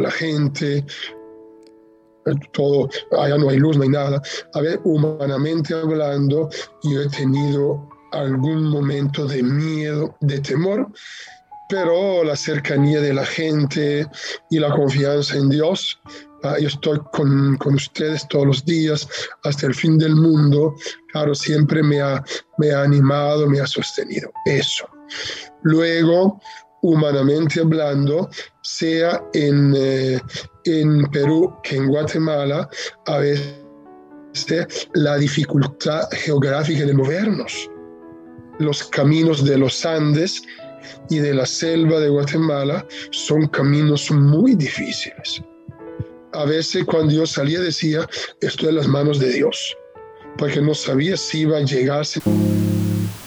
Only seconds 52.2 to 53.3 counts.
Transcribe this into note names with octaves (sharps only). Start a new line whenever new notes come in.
G#2 F3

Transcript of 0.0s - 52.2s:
la gente, todo, allá no hay luz, no hay nada. A ver, humanamente hablando, yo he tenido algún momento de miedo, de temor, pero la cercanía de la gente y la confianza en Dios, ah, yo estoy con, con, ustedes todos los días hasta el fin del mundo, claro, siempre me ha, me ha animado, me ha sostenido. Eso. Luego, humanamente hablando, sea en, eh, en Perú que en Guatemala, a veces la dificultad geográfica de movernos. Los caminos de los Andes y de la selva de Guatemala son caminos muy difíciles. A veces cuando yo salía decía, estoy en las manos de Dios porque no sabía si iba a llegar, si